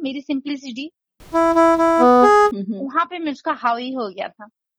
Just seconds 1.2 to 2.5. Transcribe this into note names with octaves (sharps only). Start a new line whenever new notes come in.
E4
E4
E4
B3
G#4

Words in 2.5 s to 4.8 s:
वहाँ पे मैं उसका हावी हो गया था।